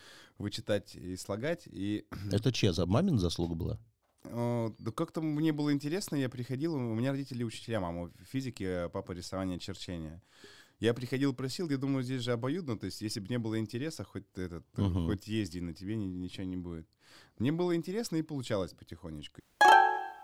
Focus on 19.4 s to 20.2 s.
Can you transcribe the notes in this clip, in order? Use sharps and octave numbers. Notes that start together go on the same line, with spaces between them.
F#4 A4 G5 G#5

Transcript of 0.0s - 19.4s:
вычитать и слагать. И Это чья за мамин заслуга была? Э, Да как-то мне было интересно, я приходил, у меня родители учителя, мама физики, а папа рисование, черчения. Я приходил, просил, я думаю, здесь же обоюдно, то есть если бы не было интереса, хоть этот, Мгм. хоть езди, на тебе ни- ничего не будет. Мне было интересно и получалось потихонечку.